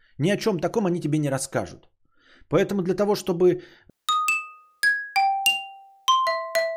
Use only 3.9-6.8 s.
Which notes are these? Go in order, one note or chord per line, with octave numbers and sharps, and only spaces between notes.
D#6
E7
G#6
G5
F7
C6
E5
E5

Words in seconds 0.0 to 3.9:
Ни о чем таком они тебе не расскажут. Поэтому для того, чтобы